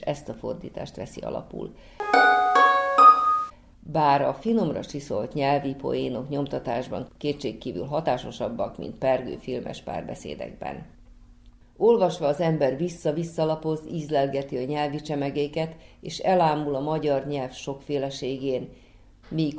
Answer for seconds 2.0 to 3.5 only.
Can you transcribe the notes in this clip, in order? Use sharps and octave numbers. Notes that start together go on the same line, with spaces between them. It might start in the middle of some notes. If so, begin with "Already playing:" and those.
Already playing: G#4
F#5
C#5
D#6